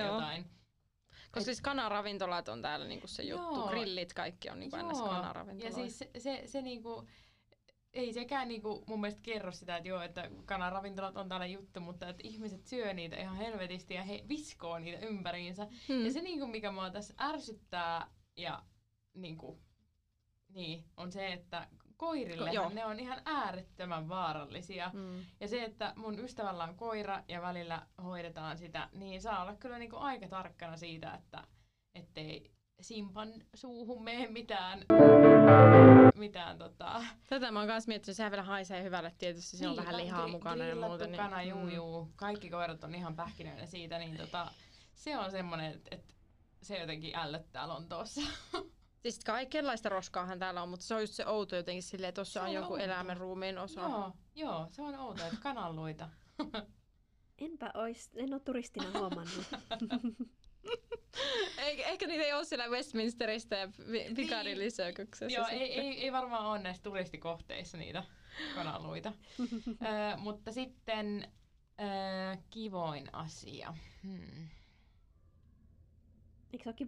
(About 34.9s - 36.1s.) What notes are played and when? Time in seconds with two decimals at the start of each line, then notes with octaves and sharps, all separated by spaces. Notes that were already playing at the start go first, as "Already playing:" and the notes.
Already playing: A3 E4
34.99 D3 A4 D5
35.23 A3 E4
35.47 A2 D5
35.59 C5
35.71 E3 C4 G4 A4
35.83 C5
35.95 A2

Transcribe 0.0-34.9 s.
Joo. jotain. Koska siis kanaravintolat on täällä niinku se juttu. Joo. Grillit kaikki on niinku ns. Ja kanaravintoloita. siis se, se, se niinku, ei sekään niinku mun mielestä kerro sitä, että joo, että kanaravintolat on täällä juttu, mutta että ihmiset syö niitä ihan helvetisti ja he viskoo niitä ympäriinsä. Hmm. Ja se niinku, mikä mua tässä ärsyttää ja niinku, niin, on se, että koirille Joo. ne on ihan äärettömän vaarallisia. Mm. Ja se, että mun ystävällä on koira ja välillä hoidetaan sitä, niin saa olla kyllä niinku aika tarkkana siitä, että ettei simpan suuhun mene mitään,